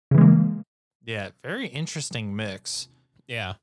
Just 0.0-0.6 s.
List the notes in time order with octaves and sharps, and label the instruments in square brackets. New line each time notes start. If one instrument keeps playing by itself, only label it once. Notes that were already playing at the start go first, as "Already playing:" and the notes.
[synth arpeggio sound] C#3
E3
G#3
A#3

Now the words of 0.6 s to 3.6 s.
Yeah, very interesting mix. Yeah.